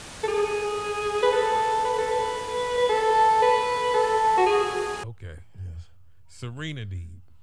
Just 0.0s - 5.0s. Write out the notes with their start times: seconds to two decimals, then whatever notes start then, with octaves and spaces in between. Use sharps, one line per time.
0.23 A4
0.28 G#4
1.22 B4
1.32 A4
1.85 B4
1.98 A4
2.11 B4
2.78 B4
2.89 A4
3.42 B4
3.94 A4
4.37 F#4
4.46 G#4